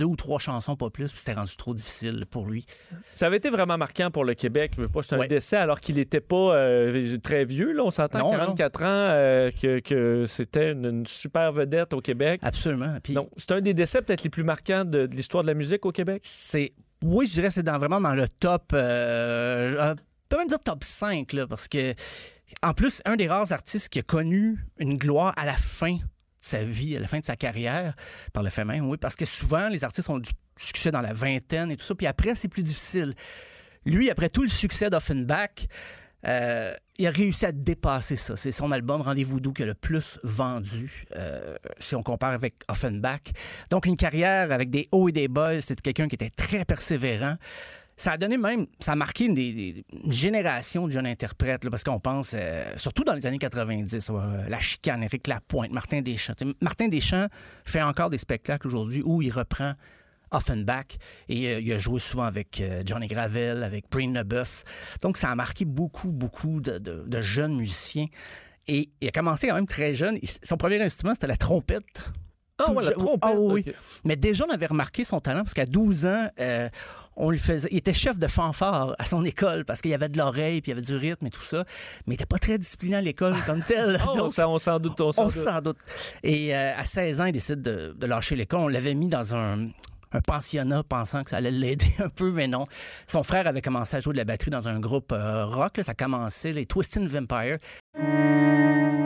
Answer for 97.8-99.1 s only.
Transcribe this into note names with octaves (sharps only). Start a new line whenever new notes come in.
D3 D#4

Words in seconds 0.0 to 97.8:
ou trois chansons, pas plus, puis c'était rendu trop difficile pour lui. Ça avait été vraiment marquant pour le Québec. Je veux pas, C'est un Ouais. décès alors qu'il n'était pas euh, très vieux. Là, on s'entend Non, 44 ans euh, que, que c'était une, une super vedette au Québec. Absolument. Puis Donc, c'est un des décès peut-être les plus marquants de, de l'histoire de la musique au Québec? c'est oui je dirais que c'est dans, vraiment dans le top euh, euh, on peut même dire top 5 là, parce que en plus un des rares artistes qui a connu une gloire à la fin sa vie à la fin de sa carrière par le fait même oui parce que souvent les artistes ont du succès dans la vingtaine et tout ça puis après c'est plus difficile lui après tout le succès d'Offenbach euh, il a réussi à dépasser ça. C'est son album Rendez-vous doux qui a le plus vendu, euh, si on compare avec Offenbach. Donc, une carrière avec des hauts et des bas. C'est quelqu'un qui était très persévérant. Ça a donné même, ça a marqué une, des- une génération de jeunes interprètes, là, parce qu'on pense, euh, surtout dans les années 90, euh, la chicane, Éric Lapointe, Martin Deschamps. T'sais, Martin Deschamps fait encore des spectacles aujourd'hui où il reprend Offenbach et euh, il a joué souvent avec euh, Johnny Gravel, avec Breen Leboeuf. Donc ça a marqué beaucoup, beaucoup de, de- de jeunes musiciens. Et il a commencé quand même très jeune. Son premier instrument, c'était la trompette. Ah ouais, la trompette, Ah oui. Mais déjà, on avait remarqué son talent parce qu'à 12 ans, euh, on lui faisait. Il était chef de fanfare à son école parce qu'il y avait de l'oreille puis il y avait du rythme et tout ça. Mais il n'était pas très discipliné à l'école comme tel. Ah, on Donc, s'en- on s'en doute. On s'en on doute. s'en doute. Et euh, à 16 ans, il décide de, de lâcher l'école. On l'avait mis dans un, un pensionnat pensant que ça allait l'aider un peu, mais non. Son frère avait commencé à jouer de la batterie dans un groupe euh, rock. là. ça commençait, les Twisted Vampire.